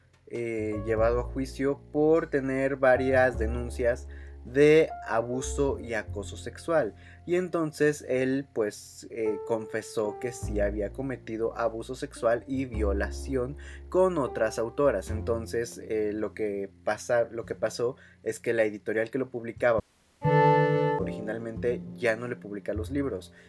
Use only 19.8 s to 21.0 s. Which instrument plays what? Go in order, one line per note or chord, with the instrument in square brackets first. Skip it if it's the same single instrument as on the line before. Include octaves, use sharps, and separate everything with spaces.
[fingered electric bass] D3 D#3 [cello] D4 A4 [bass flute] B4